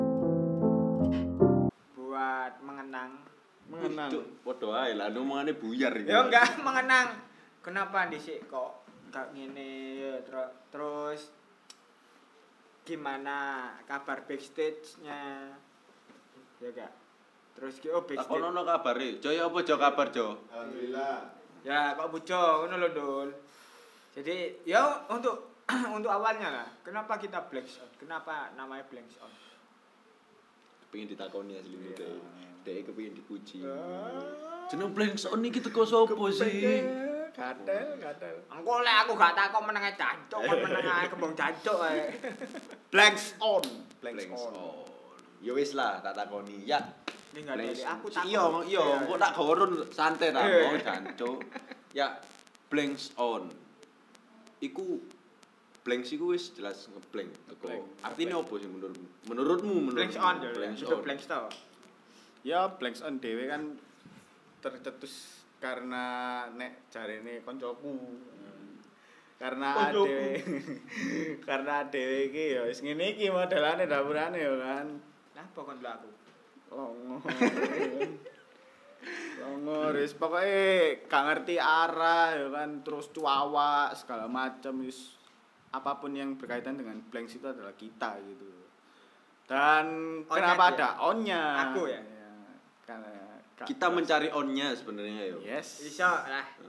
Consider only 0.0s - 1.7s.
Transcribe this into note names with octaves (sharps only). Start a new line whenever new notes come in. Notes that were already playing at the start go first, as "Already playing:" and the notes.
Already playing: E3 A3 C4
E3
A3 C4
F2
C3 G3 D4 F4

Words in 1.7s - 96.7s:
buat mengenang. Mengenang. Podo ae lah omongane buyar iki. Ya enggak mengenang. Kenapa dhisik kok enggak ngene ya, terus gimana kabar backstage-nya? Ya enggak. Terus ki oh backstage. ono kabare. Jo ya apa jo kabar jo? Alhamdulillah. Ya, kok bujo ngono lho, Dul. Jadi, ya untuk untuk awalnya lah, kenapa kita Black? Kenapa namanya Black? Pengen ditakoni asli Iya. Deh. Dek kepengin dipuji. Ah. Jeneng Blank Son iki teko sapa sih? Kadel, kadel. Engko lek aku gak takon menenge jancuk, meneng ae kembang jancuk ae. Blanks on. Blank Blanks on. Ya wis lah tak takoni. Ya. Dari Son. aku takon. Iya, iya, engko tak gorun santai ta, Eh. oh jancuk. Ya, Blanks on. Iku blanks iku wis jelas ngeblank. Artinya apa sih menurutmu? Menurutmu menurut Blank on, Dul. Blanks on. blank stone. Ya blanks on dhewe kan tercetus karena nek jarene koncoku. Karena Koncoku. ade karena dhewe iki ya wis ngene iki modelane dapurane ya kan. Napa kon lho aku? Longo. Longo wis pokoke gak ngerti arah ya kan terus cuawa segala macam wis apa pun yang berkaitan dengan blanks itu adalah kita gitu. Dan kenapa ada onnya? Aku ya? Karena gak Kita mencari onnya sebenarnya yo. Yes. Iso lah.